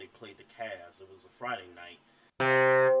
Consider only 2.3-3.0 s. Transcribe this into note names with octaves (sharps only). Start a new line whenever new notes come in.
C3